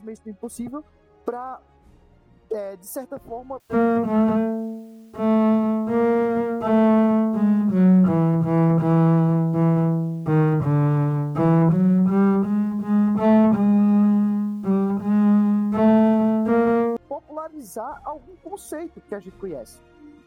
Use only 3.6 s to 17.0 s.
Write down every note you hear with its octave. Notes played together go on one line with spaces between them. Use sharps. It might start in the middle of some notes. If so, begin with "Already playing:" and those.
A#3
A3
A3
A#3
A3
G#3
F#3
E3
E3
E3
E3
D#3
D3
E3
F#3
G3
G#3
G#3
A3
G#3
G3
G#3
A3
A#3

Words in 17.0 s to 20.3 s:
popularizar algum conceito que a gente conhece.